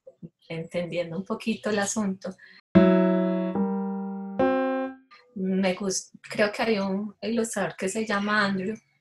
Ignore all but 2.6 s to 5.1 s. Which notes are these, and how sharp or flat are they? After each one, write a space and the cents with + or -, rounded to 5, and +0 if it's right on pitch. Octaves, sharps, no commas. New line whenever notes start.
F#3 +0 E4 +0
G3 +0 A#4 +0
C4 +10 F#4 -35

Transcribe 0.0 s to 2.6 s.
entendiendo un poquito el asunto.